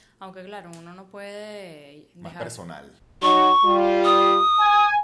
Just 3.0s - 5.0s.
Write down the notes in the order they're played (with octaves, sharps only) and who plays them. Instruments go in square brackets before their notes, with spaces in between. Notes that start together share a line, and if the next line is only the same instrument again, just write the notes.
[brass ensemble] F#3 D#4 F#4 [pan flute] C#6
[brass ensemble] G3 F4
[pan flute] D#6
[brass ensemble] G#5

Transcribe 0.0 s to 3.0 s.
Aunque claro, uno no puede Más personal.